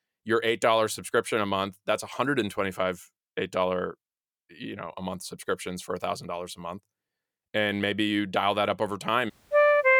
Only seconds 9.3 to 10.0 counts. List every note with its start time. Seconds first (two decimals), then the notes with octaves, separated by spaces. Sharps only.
9.52 D5
9.84 C5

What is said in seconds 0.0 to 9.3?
your eight dollar subscription a month, that's 125 eight dollar, you know, a month subscriptions for a thousand dollars a month. And maybe you dial that up over time.